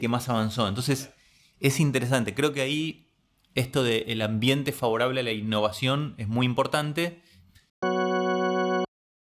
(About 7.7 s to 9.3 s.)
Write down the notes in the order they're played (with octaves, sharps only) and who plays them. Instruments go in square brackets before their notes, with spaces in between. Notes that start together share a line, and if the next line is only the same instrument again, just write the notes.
[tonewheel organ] F#3 B3 F#4 C#5 F#6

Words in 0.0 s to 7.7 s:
que más avanzó. Entonces, es interesante. Creo que ahí esto del ambiente favorable a la innovación es muy importante.